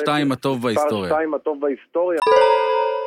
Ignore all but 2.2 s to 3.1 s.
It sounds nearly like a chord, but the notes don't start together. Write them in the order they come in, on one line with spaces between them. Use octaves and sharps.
B5 A4 C5 C#5 A#5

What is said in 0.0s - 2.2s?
2 פיפן. הטוב מספר בהיסטוריה. 2 הטוב בהיסטוריה?